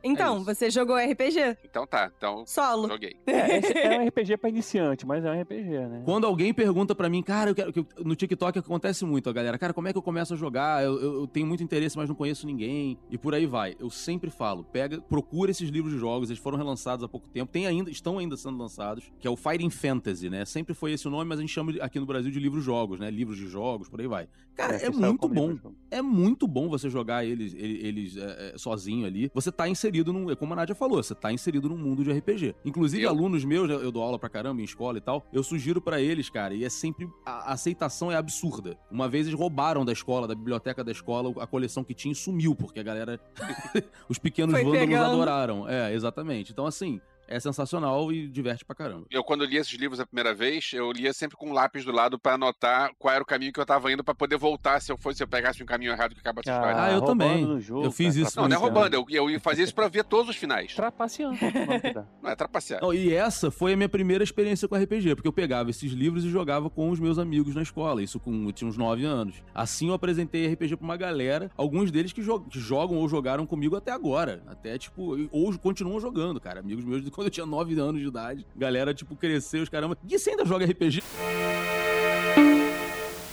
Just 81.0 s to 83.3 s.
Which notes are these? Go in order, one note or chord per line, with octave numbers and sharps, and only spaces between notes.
F3 A4 D#5
D4 C#7